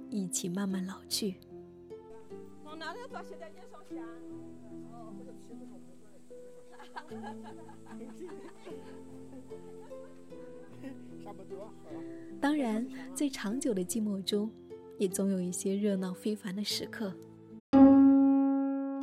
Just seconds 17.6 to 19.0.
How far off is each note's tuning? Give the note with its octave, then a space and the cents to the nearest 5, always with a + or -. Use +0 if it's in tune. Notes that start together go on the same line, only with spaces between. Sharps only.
C#4 -25